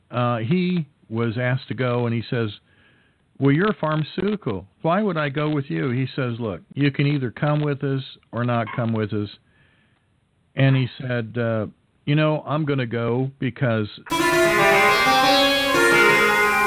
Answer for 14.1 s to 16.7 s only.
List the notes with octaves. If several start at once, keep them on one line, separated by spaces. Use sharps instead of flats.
E4
F4 E5
F4
G#3
G3
G#3 C#5
A#3 C5
C4 C5
C#4 C#5
C5
F4 A#4
G#3
G#3 C5
A#4
G#4
G4